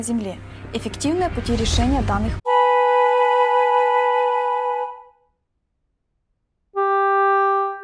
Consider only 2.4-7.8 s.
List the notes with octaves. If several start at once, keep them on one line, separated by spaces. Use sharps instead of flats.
B4 G#5 A5 B5
G4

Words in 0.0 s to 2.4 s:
Земле. Эффективные пути решения данных